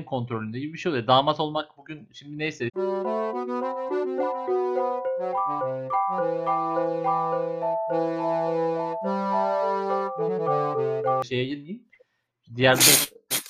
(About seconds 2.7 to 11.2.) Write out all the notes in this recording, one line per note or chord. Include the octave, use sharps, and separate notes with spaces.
G3 F#4
A3 C5 F#5 B5
B3 F#4
B3
C4 C5 F#5 B5
C4
D4 F#4
C4
D4 C5 F#5 B5
C4
B3 F#4
C5 F#5 B5
C5
F#3
G5 B5 D6
D3
C3 C5
G5 B5 D6
F#3
E3 C5
G5 B5 D6
C5
G5 B5 D6
C5
E5 A5
E3 C5
E5 A5
C5
E5 A5
G3 C5
E5 A5
A4
C5 G5 D6
E3 A4
F#3
E3
D3 C5 G5 D6
C3 A4
C3 C5 G5 D6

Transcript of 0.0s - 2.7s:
kontrolünde gibi bir şey oluyor. Damat olmak bugün şimdi neyse